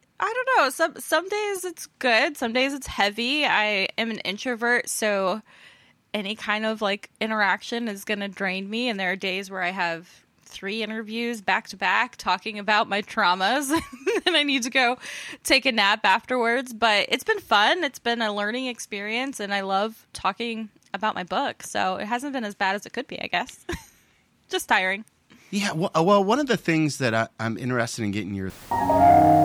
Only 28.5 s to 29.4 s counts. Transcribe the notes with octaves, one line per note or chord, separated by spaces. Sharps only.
A#5
F#2 G#5
D#5
D#3 F5
F#5
D#3 F5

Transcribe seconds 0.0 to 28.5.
I don't know. Some some days it's good, some days it's heavy. I am an introvert, so any kind of like interaction is going to drain me and there are days where I have three interviews back to back talking about my traumas and I need to go take a nap afterwards, but it's been fun. It's been a learning experience and I love talking about my book. So it hasn't been as bad as it could be, I guess. Just tiring. Yeah, well, uh, well, one of the things that I, I'm interested in getting your